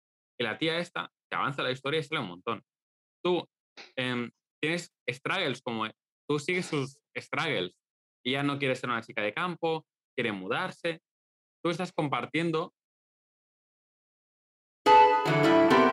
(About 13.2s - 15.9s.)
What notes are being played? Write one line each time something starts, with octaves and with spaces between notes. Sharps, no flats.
G#4 B4 A5
D3 E3 F#3
A2 G3 E4
B3 C4 G4 A4 A#4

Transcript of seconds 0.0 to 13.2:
Y la tía esta te avanza la historia y sale un montón. Tú em, tienes struggles como tú sigues sus struggles y ya no quiere ser una chica de campo, quiere mudarse. Tú estás compartiendo,